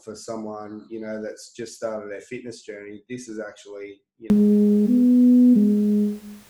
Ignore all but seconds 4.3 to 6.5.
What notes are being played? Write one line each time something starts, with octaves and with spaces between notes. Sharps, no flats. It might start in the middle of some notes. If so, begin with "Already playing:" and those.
Already playing: G#3
B3
G#3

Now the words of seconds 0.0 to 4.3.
for someone, you know, that's just started their fitness journey, this is actually, you